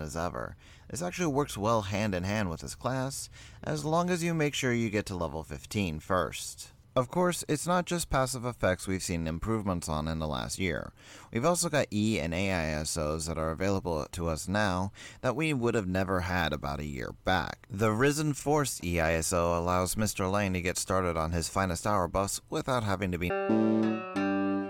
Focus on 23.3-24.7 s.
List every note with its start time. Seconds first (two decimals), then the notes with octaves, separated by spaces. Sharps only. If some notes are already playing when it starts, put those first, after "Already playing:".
Already playing: G3
23.49 A2
23.83 F#3
24.15 G2 G3